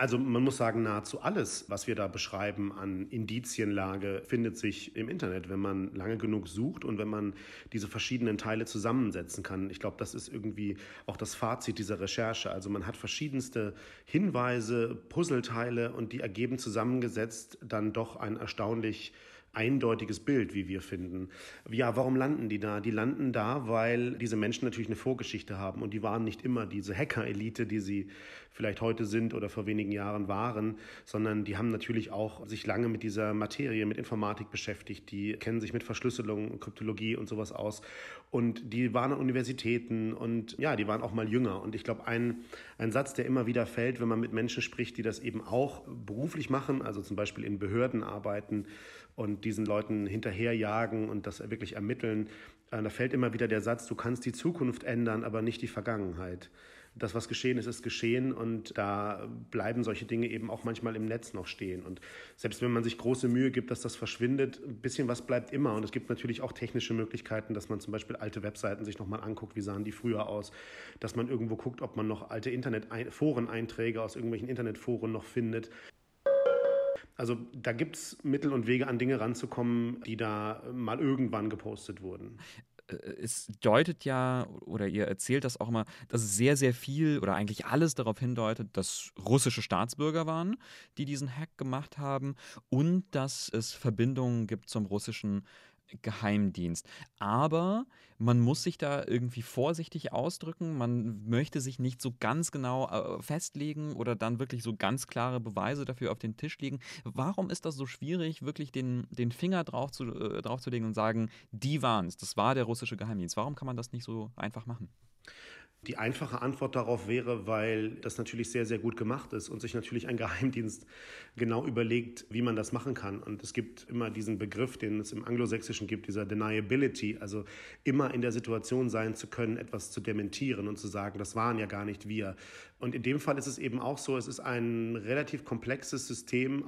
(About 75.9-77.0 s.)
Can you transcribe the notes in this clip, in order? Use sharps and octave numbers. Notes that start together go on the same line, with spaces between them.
C#5
B4
C#5